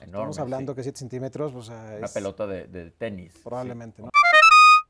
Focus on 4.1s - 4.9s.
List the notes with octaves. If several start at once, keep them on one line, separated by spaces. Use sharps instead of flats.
D6
F5
D#5
E6
D#6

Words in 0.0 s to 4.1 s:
Enorme, Estamos hablando que 7 centímetros, pues, Una pelota de, tenis. Probablemente, ¿no?